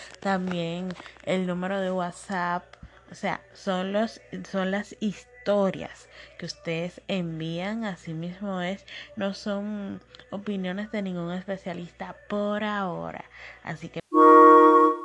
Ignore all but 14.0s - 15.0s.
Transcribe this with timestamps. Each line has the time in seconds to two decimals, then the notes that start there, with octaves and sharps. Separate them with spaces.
14.13 D#4 F4 A#4 C#6